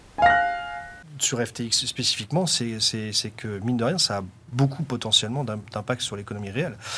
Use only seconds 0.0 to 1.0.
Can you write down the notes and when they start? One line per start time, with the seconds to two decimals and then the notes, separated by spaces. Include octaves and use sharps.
0.18 G#5
0.22 F5
0.26 A#6
0.30 F#6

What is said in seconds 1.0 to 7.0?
sur FTX spécifiquement, c'est que, mine de rien, ça a beaucoup potentiellement d'im- d'impact sur l'économie réelle,